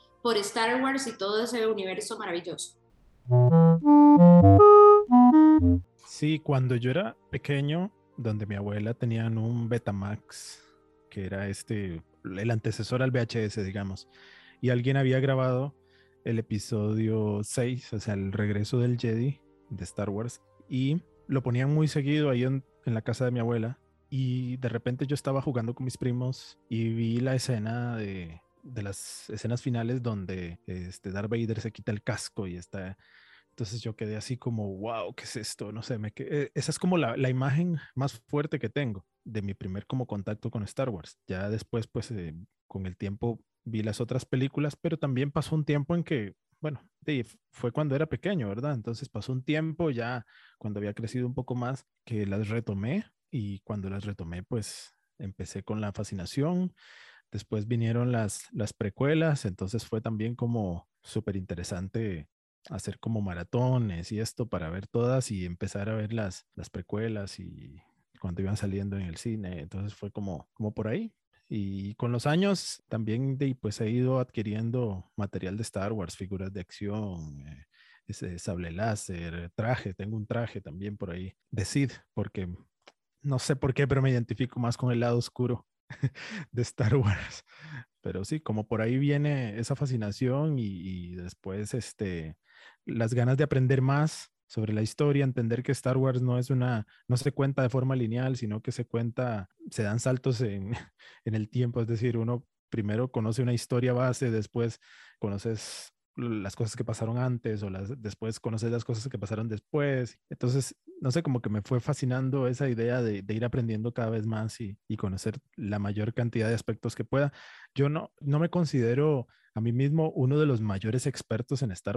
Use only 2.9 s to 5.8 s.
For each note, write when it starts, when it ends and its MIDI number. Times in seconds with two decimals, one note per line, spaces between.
3.28 3.47 47
3.50 3.73 52
3.84 4.14 62
4.18 4.39 53
4.42 4.57 43
4.59 4.98 68
5.11 5.28 59
5.32 5.58 63
5.60 5.74 41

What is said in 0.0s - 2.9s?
por Star Wars y todo ese universo maravilloso.